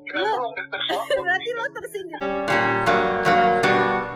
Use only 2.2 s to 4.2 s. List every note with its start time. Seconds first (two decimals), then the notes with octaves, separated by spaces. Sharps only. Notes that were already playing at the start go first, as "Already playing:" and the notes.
Already playing: G3 C#4
2.48 A#2 G3 C#4
2.86 G2 F#3 A#3
3.25 G2 F#3 A#3
3.63 B2 G3 B3 D4 F#4